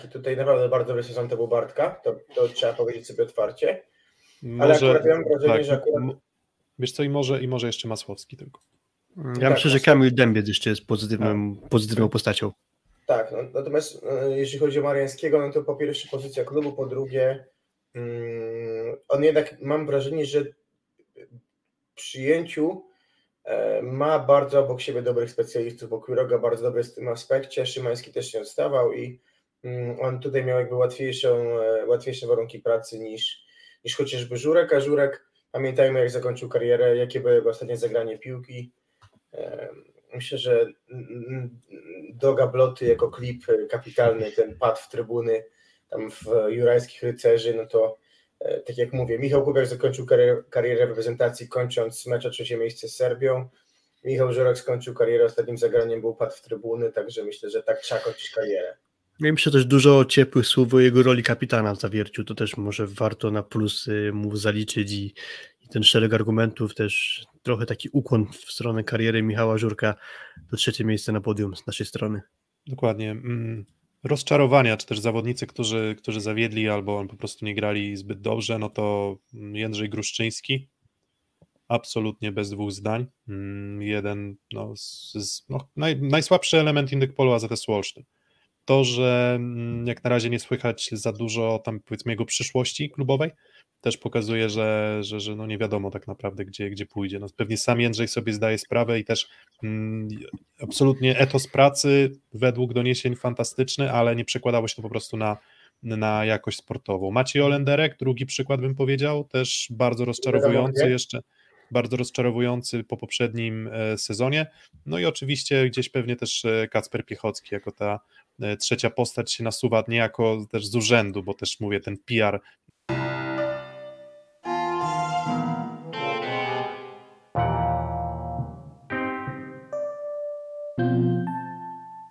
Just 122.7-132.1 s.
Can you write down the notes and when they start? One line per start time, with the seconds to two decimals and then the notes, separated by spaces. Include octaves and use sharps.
122.89 C2
123.38 D5
124.45 E2 F4 G#5 A5 C6
124.83 D#3 F5
125.26 A#2 D#3 E3 G#3 B3 B5
125.80 E3
125.93 A#2 C#3 C4 A4
126.22 B2 G#3 B3 C4
126.45 G#3 G4 G#5
127.35 D#2 A#2 E3 G4 F#5
128.90 C4 D#4 G4
129.73 D5
130.78 B2 F3 C4 F4 G6
131.27 A5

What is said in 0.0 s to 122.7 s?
I tutaj naprawdę bardzo dobry sezon to był Bartka, to, to trzeba powiedzieć sobie otwarcie. Ale akurat ja mam wrażenie, tak, że akurat... Wiesz co, i może, i może jeszcze Masłowski tylko. Ja Tak, myślę, że. Kamil Dębiec jeszcze jest pozytywnym, pozytywną postacią. Tak, no, natomiast e, jeśli chodzi o Mariańskiego, no to po pierwsze pozycja klubu, po drugie on jednak mam wrażenie, że przyjęciu e, ma bardzo obok siebie dobrych specjalistów, bo Quiroga bardzo dobry w tym aspekcie, Szymański też się odstawał i mm, on tutaj miał jakby łatwiejszą, e, łatwiejsze warunki pracy niż, niż chociażby Żurek, a Żurek pamiętajmy jak zakończył karierę, jakie było jego ostatnie zagranie piłki. E, Myślę, że mm, do gabloty jako klip kapitalny, ten pad w trybuny tam w Jurajskich Rycerzy, no to e, tak jak mówię, Michał Kubiak zakończył karierę, karierę w reprezentacji kończąc mecz o trzecie miejsce z Serbią. Michał Żurek skończył karierę, ostatnim zagraniem był pad w trybuny, także myślę, że tak trzeba kończyć karierę. Ja myślę też dużo ciepłych słów o jego roli kapitana w zawierciu, to też może warto na plusy mu zaliczyć i, i ten szereg argumentów też trochę taki ukłon w stronę kariery Michała Żurka to trzecie miejsce na podium z naszej strony. Dokładnie. Mm, Rozczarowania, czy też zawodnicy, którzy, którzy zawiedli albo po prostu nie grali zbyt dobrze, no to Jędrzej Gruszczyński, absolutnie bez dwóch zdań. Mm, Jeden, no, z, no naj, najsłabszy element Indykpolu AZS Wolsztyn. To, że mm, jak na razie nie słychać za dużo tam powiedzmy jego przyszłości klubowej, też pokazuje, że, że, że no nie wiadomo tak naprawdę, gdzie, gdzie pójdzie. No pewnie sam Jędrzej sobie zdaje sprawę i też mm, absolutnie etos pracy według doniesień fantastyczny, ale nie przekładało się to po prostu na, na jakość sportową. Maciej Olenderek, drugi przykład bym powiedział, też bardzo rozczarowujący jeszcze, bardzo rozczarowujący po poprzednim e, sezonie. No i oczywiście gdzieś pewnie też e, Kacper Piechocki jako ta e, trzecia postać się nasuwa niejako też z urzędu, bo też mówię, ten PR